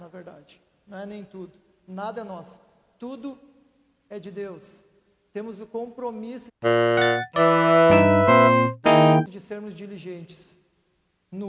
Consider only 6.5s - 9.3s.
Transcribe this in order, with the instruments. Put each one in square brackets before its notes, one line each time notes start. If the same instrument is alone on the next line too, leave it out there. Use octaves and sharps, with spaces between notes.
[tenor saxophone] A#2
[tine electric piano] F#5 A6
[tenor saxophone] E3 [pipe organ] B4 E5 [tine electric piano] D5
[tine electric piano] G2 D#4 E6
[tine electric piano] A#2 C4 [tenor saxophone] C5
[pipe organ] D#3 G5 [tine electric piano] A#3 E4 G#4 [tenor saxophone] D#4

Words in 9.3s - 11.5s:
de sermos diligentes no